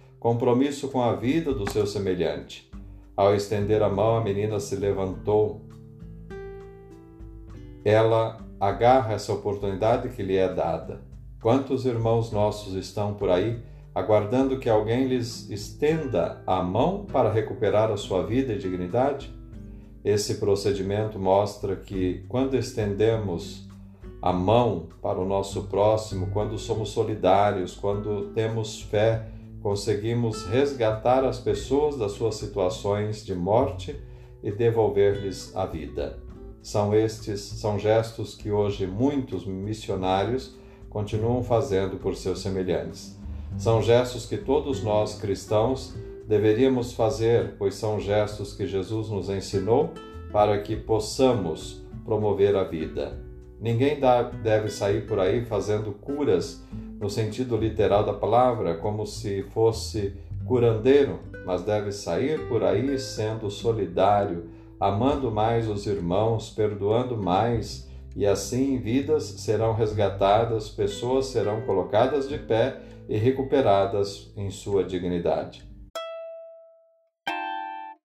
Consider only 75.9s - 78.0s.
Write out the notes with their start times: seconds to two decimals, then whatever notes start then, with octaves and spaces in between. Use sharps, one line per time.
75.95 E5
77.27 D#4 F4 G5 A5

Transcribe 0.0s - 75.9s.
compromisso com a vida do seu semelhante. Ao estender a mão, a menina se levantou. Ela agarra essa oportunidade que lhe é dada. Quantos irmãos nossos estão por aí aguardando que alguém lhes estenda a mão para recuperar a sua vida e dignidade? Esse procedimento mostra que quando estendemos a mão para o nosso próximo, quando somos solidários, quando temos fé, conseguimos resgatar as pessoas das suas situações de morte e devolver-lhes a vida. São estes, são gestos que hoje muitos missionários continuam fazendo por seus semelhantes. São gestos que todos nós cristãos deveríamos fazer, pois são gestos que Jesus nos ensinou para que possamos promover a vida. Ninguém deve sair por aí fazendo curas no sentido literal da palavra, como se fosse curandeiro, mas deve sair por aí sendo solidário, amando mais os irmãos, perdoando mais, e assim vidas serão resgatadas, pessoas serão colocadas de pé e recuperadas em sua dignidade.